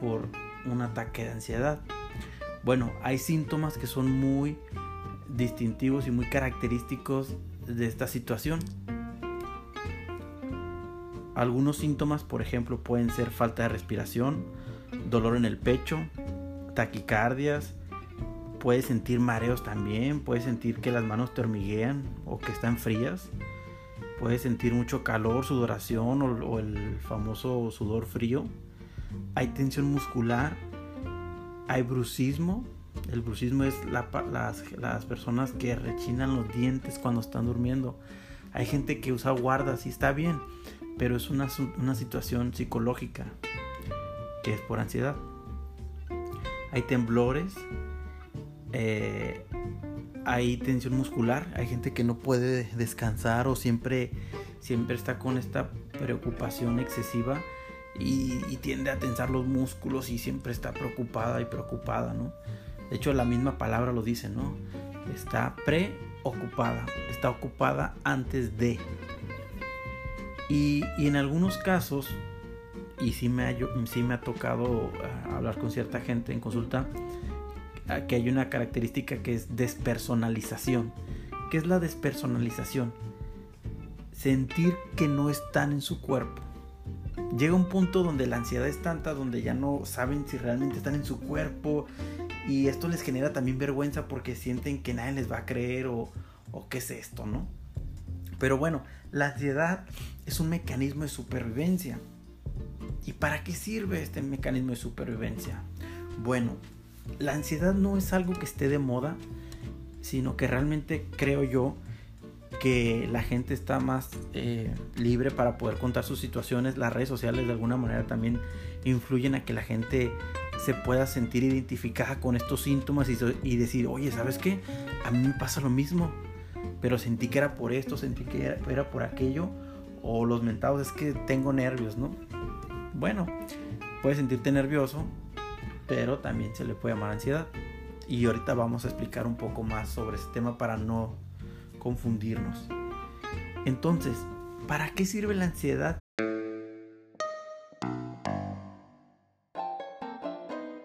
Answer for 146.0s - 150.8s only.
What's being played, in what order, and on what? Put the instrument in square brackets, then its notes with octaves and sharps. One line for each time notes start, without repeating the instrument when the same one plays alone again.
[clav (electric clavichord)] A2
D#5
B1
G1
[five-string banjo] F3 E5 G5 A5
C#5
A#3 C4 A4
F3 D4 E5
B3 D#4 C5 C#5 D#5